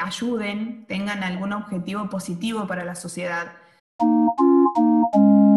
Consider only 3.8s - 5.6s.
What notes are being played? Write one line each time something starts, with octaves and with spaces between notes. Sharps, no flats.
A#3 D#4
C#4 F4
A#3 D#4
G#3 C#4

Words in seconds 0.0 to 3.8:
ayuden, tengan algún objetivo positivo para la sociedad.